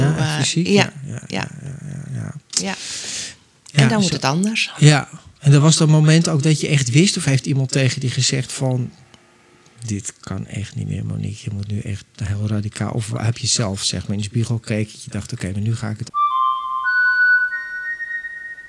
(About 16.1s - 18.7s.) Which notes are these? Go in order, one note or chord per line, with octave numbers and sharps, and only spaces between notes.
D6
C6
F#6
A#6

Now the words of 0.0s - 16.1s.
Ja, eh, echt fysiek. Ja, ja, ja, ja, ja, ja, ja. ja. Ja, En dan moet zo- het anders. Ja, en er was dat moment ook dat je echt wist, of heeft iemand tegen die gezegd van, dit kan echt niet meer Monique, je moet nu echt heel radicaal, of heb je zelf zeg maar in de spiegel gekeken, je dacht oké, maar nu ga ik het